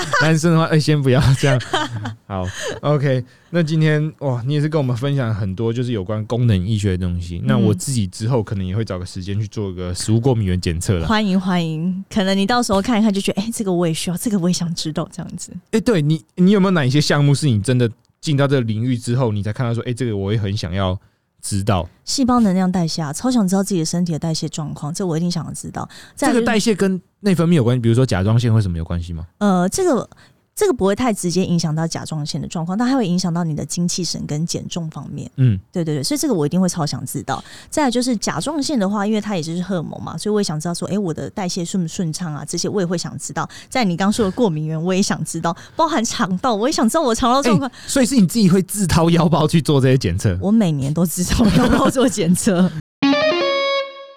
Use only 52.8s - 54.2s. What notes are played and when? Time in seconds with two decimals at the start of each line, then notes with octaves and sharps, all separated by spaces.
53.03 C#4
53.12 D5
53.22 D#5
53.31 F4
53.41 C#5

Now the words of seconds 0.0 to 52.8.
男生的话，哎、先不要这样。好，OK。那今天哇，你也是跟我们分享很多就是有关功能医学的东西。那我自己之后可能也会找个时间去做一个食物过敏原检测了。欢迎欢迎，可能你到时候看一看就觉得，哎、这个我也需要，这个我也想知道，这样子。哎、对你，你有没有哪一些项目是你真的进到这个领域之后，你才看到说，哎、这个我也很想要知道。细胞能量代谢啊，超想知道自己的身体的代谢状况，这我一定想要知道。就是这个代谢跟内分泌有关系，比如说甲状腺为什么有关系吗？呃，这个这个不会太直接影响到甲状腺的状况，但它会影响到你的精气神跟减重方面。嗯，对对对，所以这个我一定会超想知道。再来就是甲状腺的话，因为它也就是荷尔蒙嘛，所以我也想知道说，诶，我的代谢顺不顺畅啊？这些我也会想知道。在你刚说的过敏源，我也想知道，包含肠道，我也想知道我肠道状况。所以是你自己会自掏腰包去做这些检测，我每年都自掏腰包做检测。